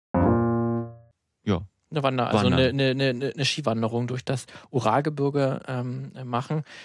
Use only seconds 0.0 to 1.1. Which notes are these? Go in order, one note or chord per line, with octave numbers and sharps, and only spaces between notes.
F2
G2
A#2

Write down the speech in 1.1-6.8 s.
ja, Eine Wander, also eine, eine, eine, eine Skiwanderung durch das Uralgebirge ähm, machen.